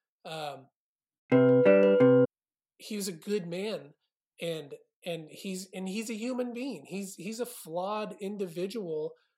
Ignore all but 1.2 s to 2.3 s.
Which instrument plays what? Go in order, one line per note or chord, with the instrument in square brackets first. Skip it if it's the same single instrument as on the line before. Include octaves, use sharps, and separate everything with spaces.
[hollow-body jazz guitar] C3 [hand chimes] B4
[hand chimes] B4
[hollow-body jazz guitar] G3 D4 [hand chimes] B4
[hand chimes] B4
[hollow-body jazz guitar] C3 [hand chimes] B4